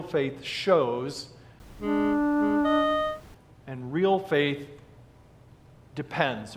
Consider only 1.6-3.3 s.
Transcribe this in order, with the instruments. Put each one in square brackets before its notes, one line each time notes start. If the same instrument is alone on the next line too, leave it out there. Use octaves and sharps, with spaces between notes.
[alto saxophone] G#3 [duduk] D4
[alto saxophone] G#3
D#5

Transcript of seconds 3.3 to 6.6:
and real faith depends